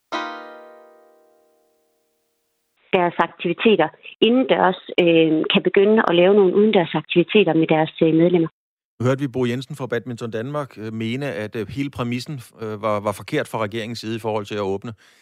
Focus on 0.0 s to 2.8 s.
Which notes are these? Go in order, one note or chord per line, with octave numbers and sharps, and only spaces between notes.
A#3 D#4 F4 G4 B4